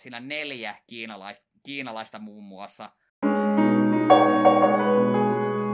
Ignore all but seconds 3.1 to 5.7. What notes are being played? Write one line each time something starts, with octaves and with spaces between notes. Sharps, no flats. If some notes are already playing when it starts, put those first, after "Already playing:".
G#3 C#4
B2 D#4
G#3 D#4
C#5
B2
C#5
G#3 C#5
B4
B2
G#4
G#3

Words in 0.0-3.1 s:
Siinä on neljä kiinalaista, kiinalaista muun muassa,